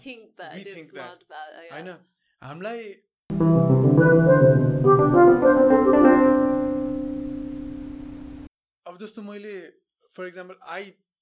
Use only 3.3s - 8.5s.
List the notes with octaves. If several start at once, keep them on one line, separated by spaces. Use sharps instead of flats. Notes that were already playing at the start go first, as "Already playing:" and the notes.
Already playing: E3 G3
E3
C3
C3
D3
E3 B4
E3
D3 C5
C3
B2
B3 G4
D4
C4 F4
B3
D4 C5
C4
C4 A4
G4
D4
F4
C4